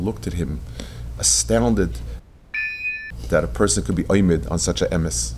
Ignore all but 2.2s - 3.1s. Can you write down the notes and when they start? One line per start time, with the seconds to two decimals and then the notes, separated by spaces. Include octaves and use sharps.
2.54 A6 D7 D#7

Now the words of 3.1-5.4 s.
that a person could be oimid on such a emes.